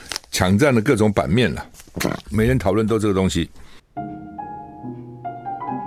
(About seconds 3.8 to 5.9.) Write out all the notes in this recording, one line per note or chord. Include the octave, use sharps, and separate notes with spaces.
F1 D#2 D#3 G#3 F5
G#5
B2 B3 F4
F5
G5
B5
C3 G3 B3 G#5